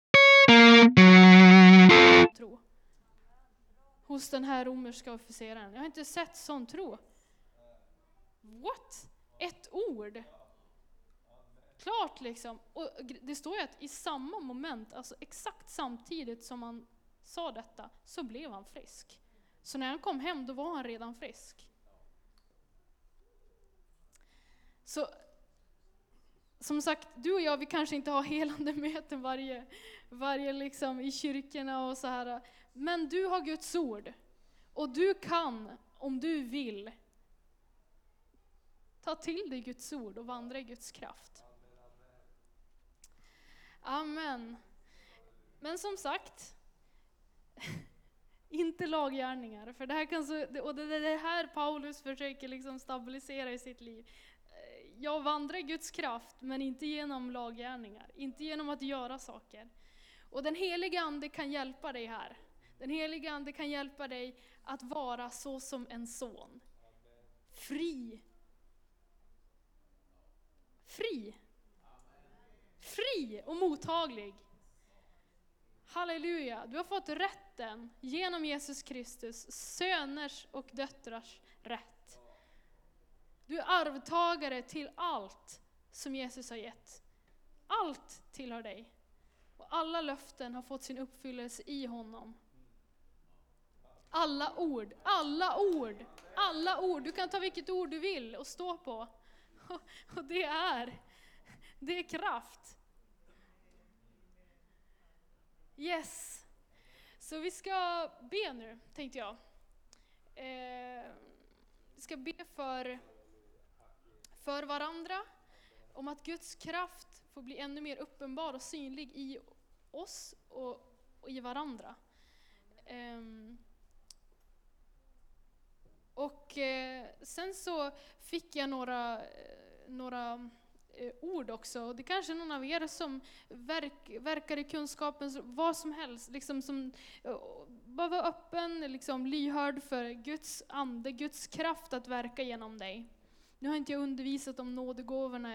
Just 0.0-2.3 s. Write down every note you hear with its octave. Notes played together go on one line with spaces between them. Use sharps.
C#5
A#3
F#3
F4 A4